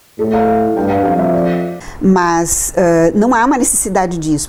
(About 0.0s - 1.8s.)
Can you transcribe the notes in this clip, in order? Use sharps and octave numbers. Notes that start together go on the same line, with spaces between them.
A2 A4
F5
G2 G5
F5
F2 F5
E5
D5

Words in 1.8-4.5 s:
Mas uh, não há uma necessidade disso.